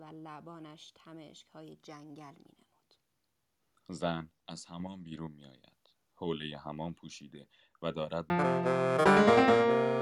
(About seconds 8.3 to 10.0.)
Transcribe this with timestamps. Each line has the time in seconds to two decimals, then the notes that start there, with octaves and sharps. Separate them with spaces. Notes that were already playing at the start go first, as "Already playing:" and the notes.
Already playing: F3
8.38 D3
8.44 C3
8.64 C3
8.98 D#3
9.06 D3 G3
9.17 G#3
9.27 A#2 A#3
9.37 C4
9.47 A#2 A#3
9.68 C3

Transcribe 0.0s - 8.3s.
لبانش تمشک های جنگل مینمود. زن از حمام بیرون میآید حوله حمام پوشیده و دارد